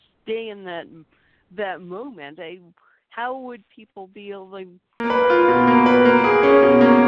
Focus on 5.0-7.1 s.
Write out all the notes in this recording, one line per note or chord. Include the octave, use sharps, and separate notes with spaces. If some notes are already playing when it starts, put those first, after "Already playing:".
Already playing: A#3
B4
F4
B2
A#3
B4
A#3
G#4
C#4
B2
A#3